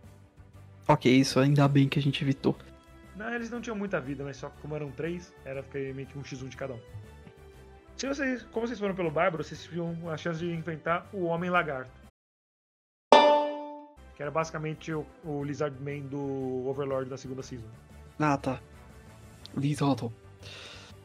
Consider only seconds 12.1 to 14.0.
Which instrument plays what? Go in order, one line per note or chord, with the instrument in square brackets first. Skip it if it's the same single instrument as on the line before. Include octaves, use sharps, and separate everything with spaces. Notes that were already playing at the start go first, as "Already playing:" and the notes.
[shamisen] D4